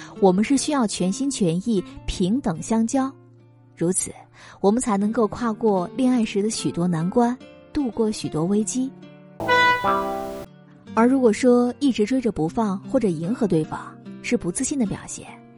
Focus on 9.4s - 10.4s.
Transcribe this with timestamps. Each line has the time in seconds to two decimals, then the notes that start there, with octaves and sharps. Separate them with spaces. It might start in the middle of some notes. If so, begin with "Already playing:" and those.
Already playing: A2 E3 G3 D#4
9.48 B4
9.84 G3 C4 E4 G4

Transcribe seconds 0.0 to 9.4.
我们是需要全心全意、平等相交。如此，我们才能够跨过恋爱时的许多难关，度过许多危机。